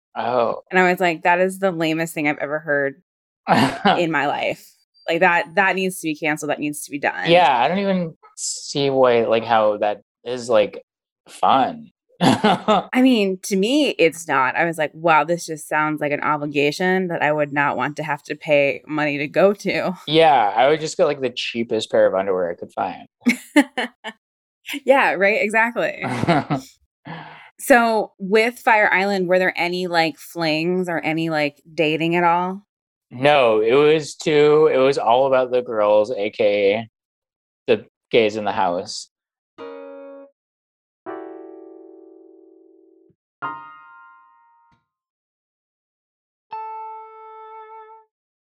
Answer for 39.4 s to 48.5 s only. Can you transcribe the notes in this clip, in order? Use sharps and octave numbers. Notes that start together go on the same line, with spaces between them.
C#4 A#4 B4 C#5 D#5
E4 F#4 G4 A4 D5
A#5 C6 D#6 F6
A4 A5